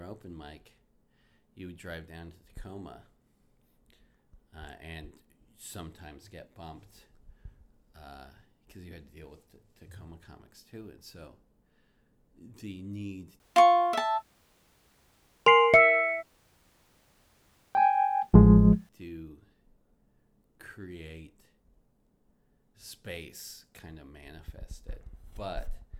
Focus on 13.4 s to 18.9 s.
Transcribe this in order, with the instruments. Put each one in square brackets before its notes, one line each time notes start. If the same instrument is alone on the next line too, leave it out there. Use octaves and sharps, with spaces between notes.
[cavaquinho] F4 C#6
E5 A5
[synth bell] A#4 C7 [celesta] G#5 C6 F7
[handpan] E5 [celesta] C#7
[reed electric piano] G5 G#5
[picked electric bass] A1 [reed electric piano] F3 G#3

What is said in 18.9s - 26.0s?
to create space kind of manifested. But